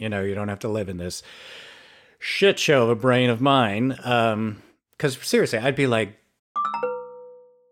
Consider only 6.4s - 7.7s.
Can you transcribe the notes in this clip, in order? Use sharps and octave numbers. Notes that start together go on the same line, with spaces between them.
D6
E6
A#5
B4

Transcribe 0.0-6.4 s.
You know, you don't have to live in this shit show of a brain of mine. Um, because seriously, I'd be like,